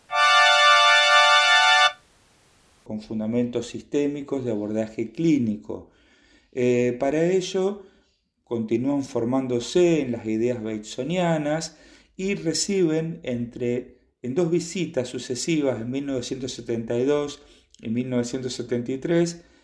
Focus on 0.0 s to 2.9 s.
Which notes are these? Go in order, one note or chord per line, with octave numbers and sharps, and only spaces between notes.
D5 F5 F#5 A5 D6